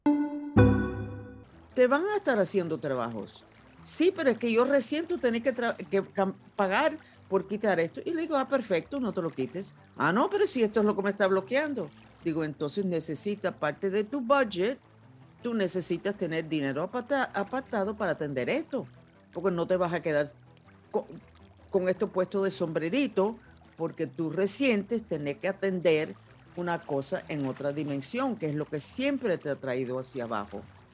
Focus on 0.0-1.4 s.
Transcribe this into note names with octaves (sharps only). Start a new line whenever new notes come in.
D4
C#2 G#2 C4 F#4 B4